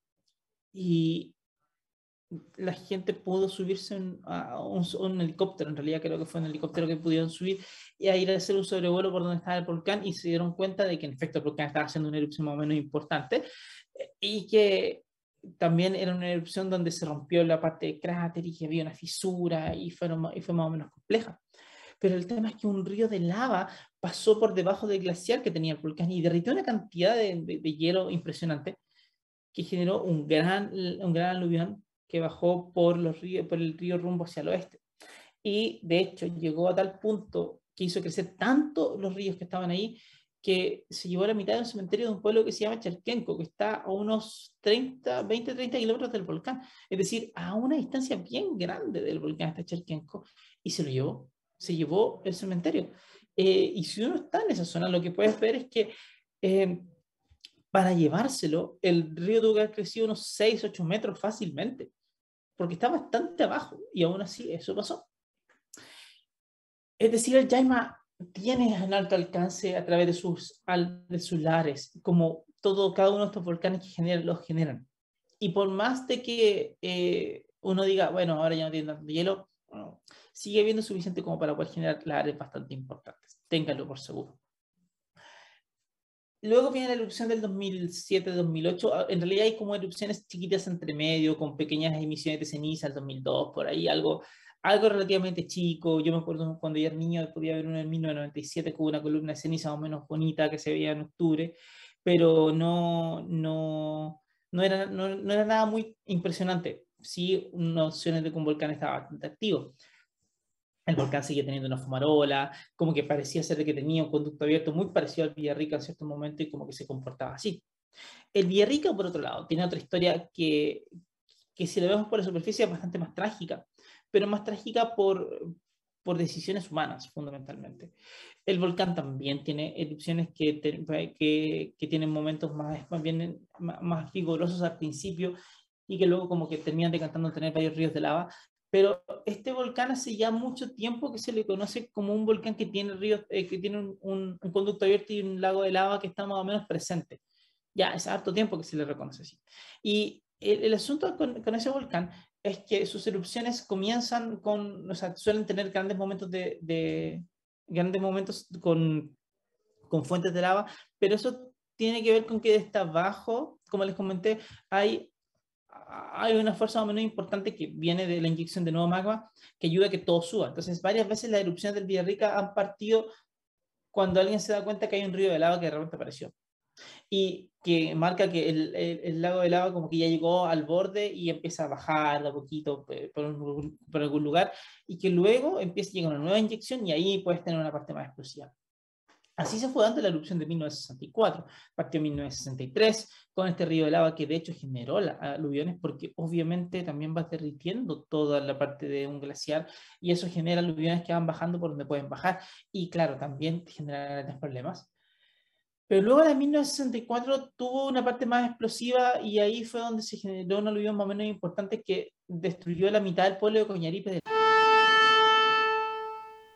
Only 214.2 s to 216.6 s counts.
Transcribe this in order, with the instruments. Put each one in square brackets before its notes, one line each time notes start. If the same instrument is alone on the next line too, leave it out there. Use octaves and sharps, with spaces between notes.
[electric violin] A4